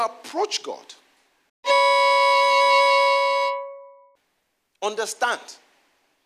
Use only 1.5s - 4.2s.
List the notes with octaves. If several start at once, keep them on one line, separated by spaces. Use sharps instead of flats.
C#5 B5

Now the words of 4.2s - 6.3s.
understand